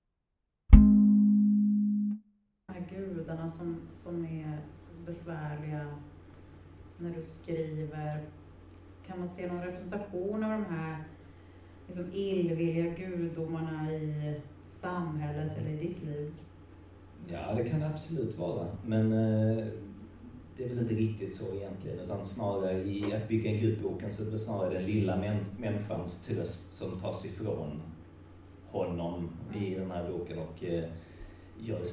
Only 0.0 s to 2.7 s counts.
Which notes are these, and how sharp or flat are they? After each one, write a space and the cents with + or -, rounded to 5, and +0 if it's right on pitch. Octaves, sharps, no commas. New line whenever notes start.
G#3 +0 C4 +0